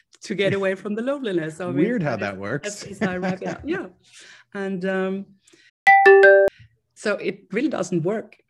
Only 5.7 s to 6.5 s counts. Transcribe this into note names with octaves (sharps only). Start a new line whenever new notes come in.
G5 B6
G4 A6
D5 G6